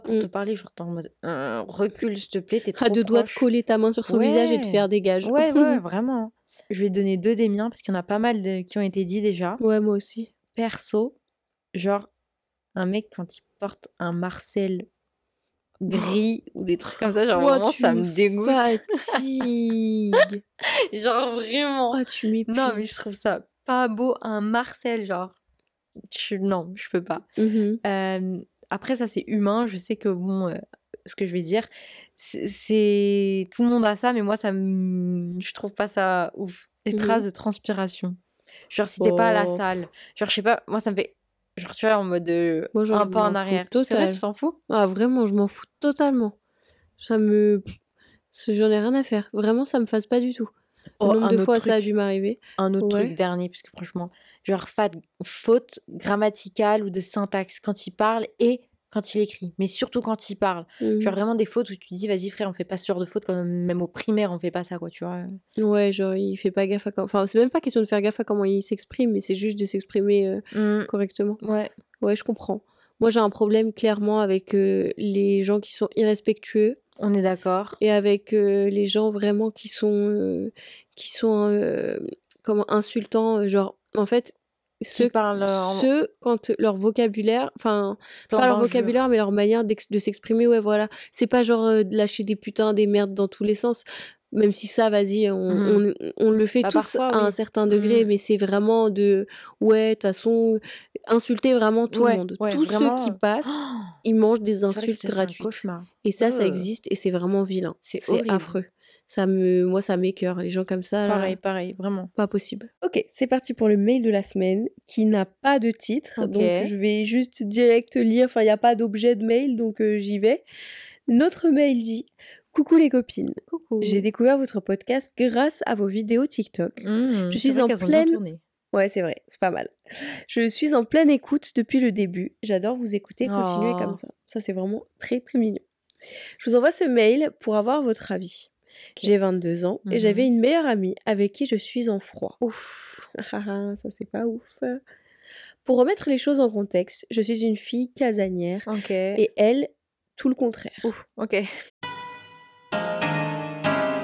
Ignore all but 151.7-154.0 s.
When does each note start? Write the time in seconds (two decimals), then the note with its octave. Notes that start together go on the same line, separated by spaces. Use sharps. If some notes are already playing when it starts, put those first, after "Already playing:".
151.83 B4
152.72 F3 G#3 A#3
153.01 D#3 D4 A4 G#5 A#5
153.64 G#3 A3 C4 C#4 E4 G4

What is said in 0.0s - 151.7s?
pour Mm. te parler, genre, t'es en mode euh, recule, s'il te plaît, t'es trop à deux doigts de proche. coller ta main sur son Ouais. visage et de faire dégage. Ouais, ouais, vraiment. Je vais donner deux des miens parce qu'il y en a pas mal de- qui ont été dits déjà. ouais, moi aussi. Perso, genre, un mec, quand il porte un Marcel gris ou des trucs comme ça, genre, vraiment, tu ça me dégoûte. fatigues. genre, vraiment. oh, tu m'épuises. Non, mais je trouve ça pas beau, un Marcel, genre. Je- Non, je peux pas. Mhm. Euh, après, ça, c'est humain. Je sais que, bon, euh, ce que je vais dire, c'est-. Tout le monde a ça, mais moi, ça. Je trouve pas ça ouf. Des Mhm. traces de transpiration. Genre, si t'es pas à la Oh. salle. Genre, je sais pas, moi, ça me fait. Genre, tu vois, en mode. euh, Moi, j'en un pas en arrière. C'est vrai, tu t'en fous? Ah, vraiment, je m'en fous totalement. Ça me. J'en ai rien à faire. Vraiment, ça me fasse pas du tout. Oh, Le nombre de fois, ça a dû m'arriver. Un autre Ouais. truc dernier, parce que franchement, genre, faute grammaticale ou de syntaxe quand il parle et quand il écrit. Mais surtout quand il parle. Mhm. Genre vraiment des fautes où tu te dis, vas-y frère, on fait pas ce genre de fautes, quand même au primaire, on fait pas ça, quoi, tu vois. Ouais, genre, il fait pas gaffe à comment. Enfin, c'est même pas question de faire gaffe à comment il s'exprime, mais c'est juste de s'exprimer euh, correctement. Ouais. Ouais, je comprends. Moi, j'ai un problème clairement avec euh, les gens qui sont irrespectueux On est d'accord. et avec euh, les gens vraiment qui sont euh, qui sont euh, comment insultants. euh, Genre, en fait, Ceux parlent en ceux quand leur vocabulaire, enfin, pas leur vocabulaire, mais leur manière de s'exprimer, ouais, voilà. C'est pas genre euh, lâcher des putains, des merdes dans tous les sens. Même si ça, vas-y, on, Mhm. on, on le fait Bah, tous parfois, à oui. un certain degré, Mhm. mais c'est vraiment de, ouais, de toute façon, insulter vraiment tout Ouais, le monde. ouais, Tous vraiment, ceux qui euh, passent, Oh, ils mangent des insultes ça, c'est un gratuites. cauchemar. Et ça, ça existe et c'est vraiment vilain. C'est affreux. Ça me, moi, ça m'écœure. Les gens comme ça, là, Pareil, pareil, vraiment. pas possible. Ok, c'est parti pour le mail de la semaine qui n'a pas de titre. Donc je vais juste direct lire. Enfin, il n'y a pas d'objet de mail, donc euh, j'y vais. Notre mail dit Coucou les copines. Coucou. J'ai découvert votre podcast grâce à vos vidéos TikTok. Mmh, Je suis en pleine-. Ouais, c'est vrai, c'est pas mal. Je suis en pleine écoute depuis le début. J'adore vous écouter, continuez Oh. comme ça. Ça, c'est vraiment très très mignon. Je vous envoie ce mail pour avoir votre avis. J'ai 22 ans et Mhm. j'avais une meilleure amie avec qui je suis en froid. Ouf. Ah, ah, ça c'est pas ouf. Pour remettre les choses en contexte, je suis une fille casanière Ok. et elle, tout le contraire. Ouf. Ok.